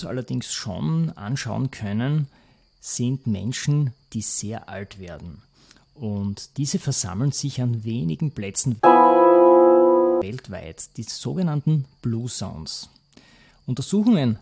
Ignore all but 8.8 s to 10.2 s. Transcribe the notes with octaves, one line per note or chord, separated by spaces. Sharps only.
F3 B3 E4 E5 G#5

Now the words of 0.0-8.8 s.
allerdings schon anschauen können, sind Menschen, die sehr alt werden. Und diese versammeln sich an wenigen Plätzen